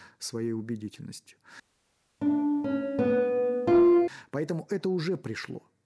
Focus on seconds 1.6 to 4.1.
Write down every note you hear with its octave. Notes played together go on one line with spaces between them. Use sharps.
D4
C#4
B3
F4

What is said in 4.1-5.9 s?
Поэтому это уже пришло.